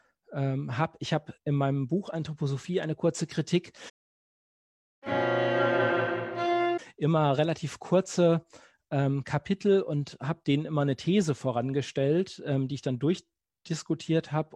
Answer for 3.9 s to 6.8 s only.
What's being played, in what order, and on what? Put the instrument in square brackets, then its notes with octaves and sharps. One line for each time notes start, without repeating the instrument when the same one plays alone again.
[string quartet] B2 F3 [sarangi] C#4
[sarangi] F4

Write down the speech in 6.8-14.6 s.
immer relativ kurze ähm, Kapitel und habe denen immer eine These vorangestellt, ähm, die ich dann durchdiskutiert habe